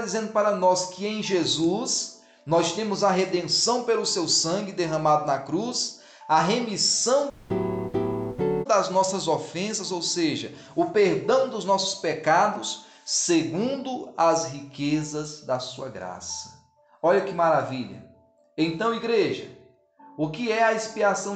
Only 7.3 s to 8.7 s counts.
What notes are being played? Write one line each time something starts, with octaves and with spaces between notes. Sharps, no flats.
A2 F#3 B3 E4 G4
A2 F#3 B3 E4 G4
D3 F#3 C#4 F#4 A4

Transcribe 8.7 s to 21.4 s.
das nossas ofensas, ou seja, o perdão dos nossos pecados, segundo as riquezas da sua graça. Olha que maravilha! Então, igreja, o que é a expiação